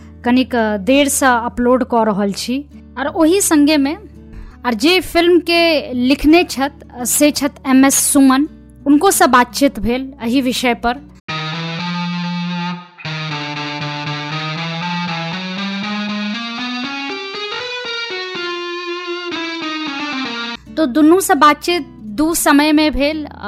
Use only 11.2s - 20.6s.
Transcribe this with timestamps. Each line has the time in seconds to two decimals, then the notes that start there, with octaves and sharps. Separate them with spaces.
11.29 D#3
11.54 E3
11.79 F3
13.05 D#3
13.31 D3
13.56 D3
13.81 D3
14.07 D3
14.32 D#3
14.57 E3
14.82 F3
15.08 E3
15.33 F#3
15.58 G3
15.83 G#3
16.09 G#3
16.34 A#3
16.59 B3
16.84 C#4
17.10 G4
17.35 G#4
17.51 A#4
17.60 B4
17.85 A#4
18.10 F#4
18.36 F4
19.32 D#4
19.36 E4
19.62 D#4
19.88 C#4
20.00 D4
20.12 C4
20.25 A#3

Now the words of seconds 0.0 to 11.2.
कनिक देरसँ अपलोड कऽ रहल छी। और ओही संगे में और जे फ़िल्म के लिखने छथि से छथि एम एस सुमन, उनको से बातचीत भेल एही विषय पर।